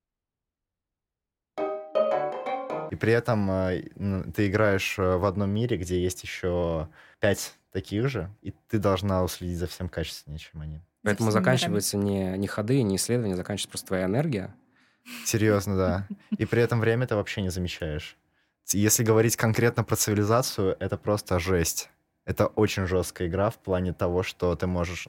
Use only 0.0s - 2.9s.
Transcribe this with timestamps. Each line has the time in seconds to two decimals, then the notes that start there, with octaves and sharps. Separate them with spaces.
1.58 D#4 G4
1.95 A3 C#5 D#5
2.11 D3 E4 F#4
2.32 C5
2.46 C#4 C5 G5
2.70 D#3 F3